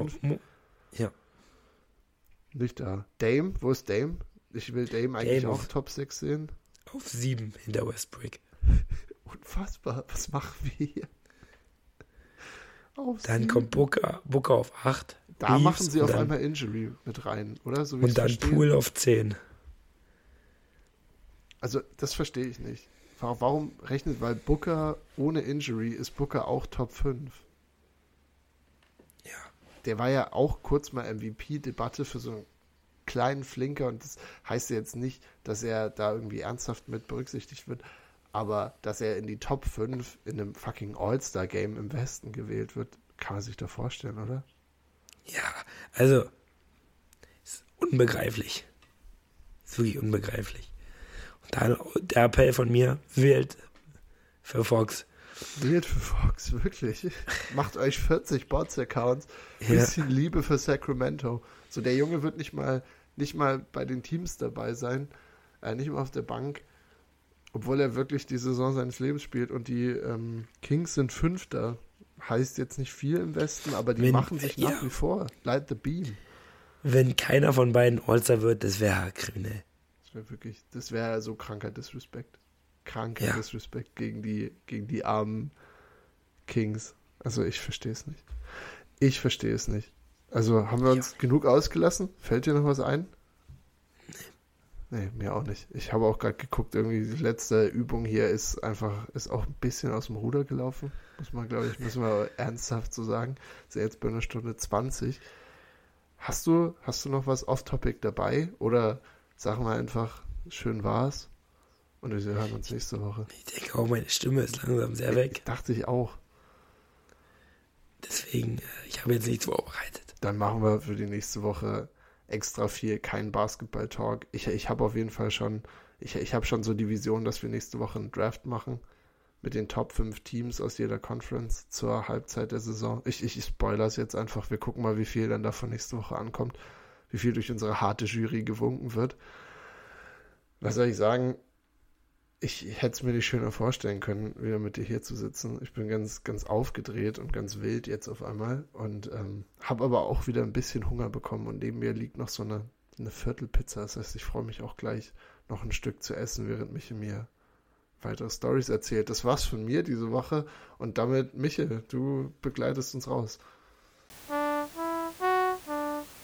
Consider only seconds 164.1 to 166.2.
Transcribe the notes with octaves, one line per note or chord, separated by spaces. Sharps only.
D4
E4
F#4
D4